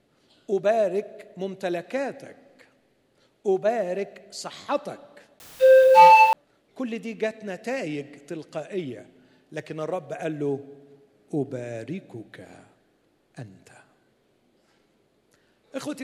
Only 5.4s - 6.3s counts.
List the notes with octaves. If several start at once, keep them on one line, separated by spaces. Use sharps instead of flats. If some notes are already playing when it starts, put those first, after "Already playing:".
C5
A5